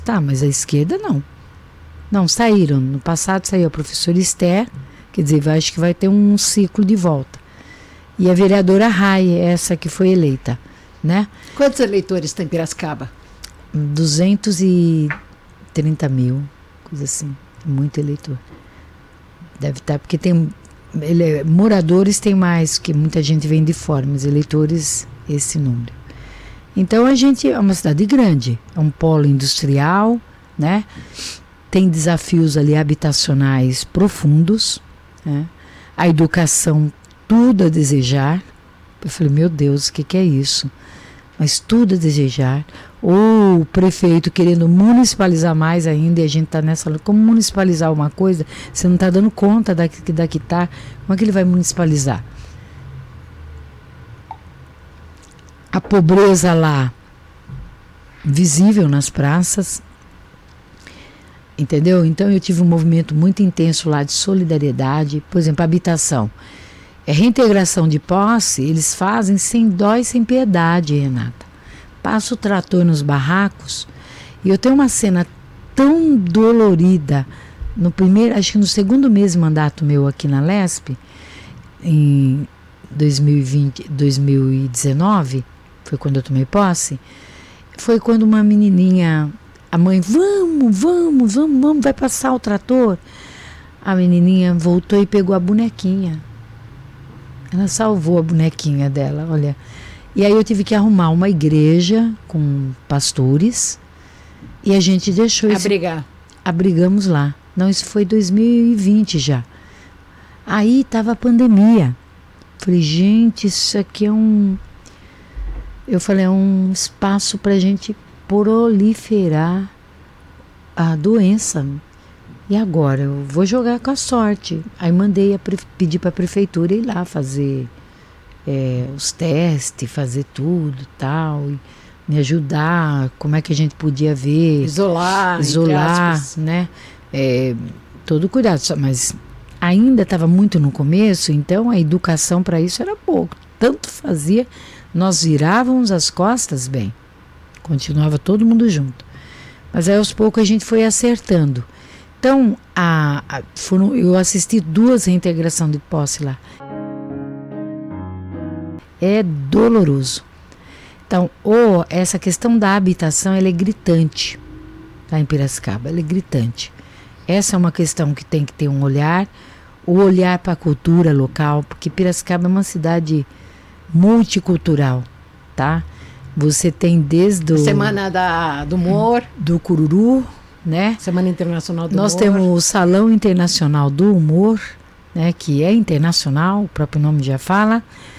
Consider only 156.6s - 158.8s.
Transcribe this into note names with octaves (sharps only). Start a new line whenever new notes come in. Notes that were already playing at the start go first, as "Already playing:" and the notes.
Already playing: C#3 C#4
G#3 D#4
C#3
G#3 D#4
F#2
E3 B3 D#4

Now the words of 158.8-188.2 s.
É doloroso. Então, ou essa questão da habitação, ela é gritante. Tá em Piracicaba, ela é gritante. Essa é uma questão que tem que ter um olhar, o olhar para a cultura local, porque Piracicaba é uma cidade multicultural, tá? Você tem desde o Semana da, do Humor, do Cururu, né? Semana Internacional do Nós Humor. Nós temos o Salão Internacional do Humor, né, que é internacional, o próprio nome já fala.